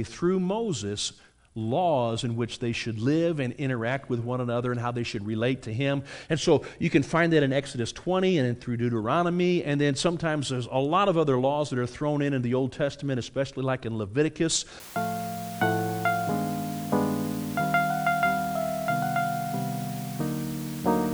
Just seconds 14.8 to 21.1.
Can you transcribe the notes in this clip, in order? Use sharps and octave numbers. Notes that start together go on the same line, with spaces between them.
A2 F3 A3 F5
A2 F3 A3 F#5
F5
G2 D#3 G#3 B3 D4
G2 D#3 G#3 B3 D4
D#2 D#3 G3 C4 F5
F5
F#5
F5
D#2 D#3 G3 C4 F5
E5
C3 D#3 G3 B3 F5
F#5
F5
C3 D#3 G3 B3
D2 D3 F#3 A#3 D#4
D2 D3 F#3 A#3 D#4